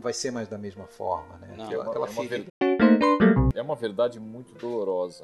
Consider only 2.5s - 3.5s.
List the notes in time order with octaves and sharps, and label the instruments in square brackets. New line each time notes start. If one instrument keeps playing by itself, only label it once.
[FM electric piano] C#4 F#4
A3 A#3 D#4 C5
D4 B4 C6
F#3 G3 A3 A#3
B1 C3